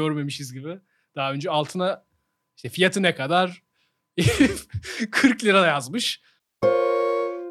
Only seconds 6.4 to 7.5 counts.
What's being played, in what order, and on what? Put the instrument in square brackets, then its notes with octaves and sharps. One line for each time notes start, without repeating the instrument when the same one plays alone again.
[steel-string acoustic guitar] F4 C5 [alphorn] A#4 [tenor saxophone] C#5